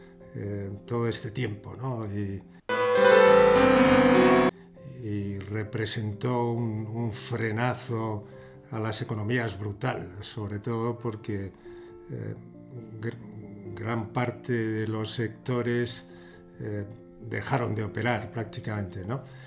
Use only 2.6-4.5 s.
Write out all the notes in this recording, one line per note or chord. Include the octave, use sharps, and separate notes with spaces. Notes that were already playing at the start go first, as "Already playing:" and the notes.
A2 B4
G3 C5
B4
A4
A1
G1 C4
B3
G1
F#3 F#4
E4